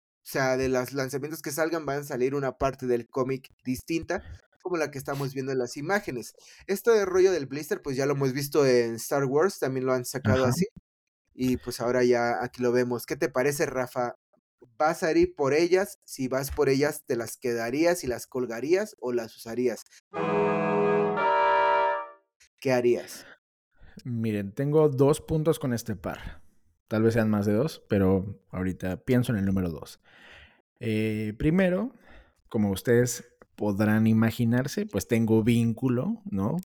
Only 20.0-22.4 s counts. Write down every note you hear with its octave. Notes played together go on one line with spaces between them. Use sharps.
G#2 E3 F#3 G#4
E4 G4 A#4 D5 E5